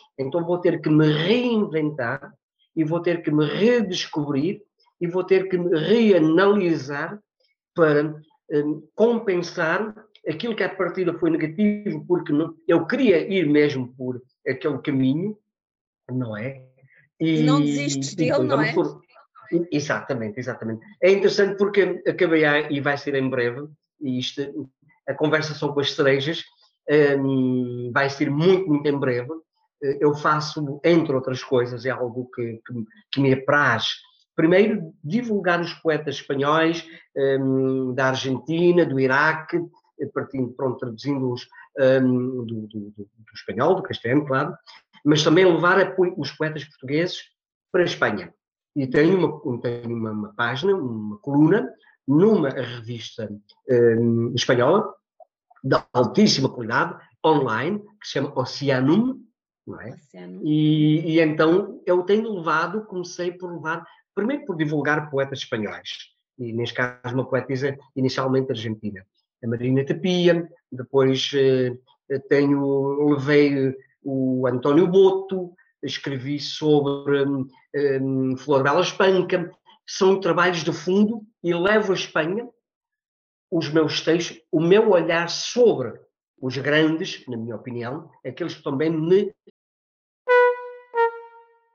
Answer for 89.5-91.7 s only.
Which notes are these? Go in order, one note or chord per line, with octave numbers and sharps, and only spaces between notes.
B4
A#4